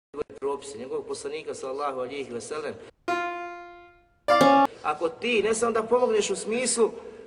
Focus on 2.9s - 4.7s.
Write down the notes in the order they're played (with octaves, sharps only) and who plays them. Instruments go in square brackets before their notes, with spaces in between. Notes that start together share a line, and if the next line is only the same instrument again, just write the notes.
[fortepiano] F4
D5 F5 D6
[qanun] C#4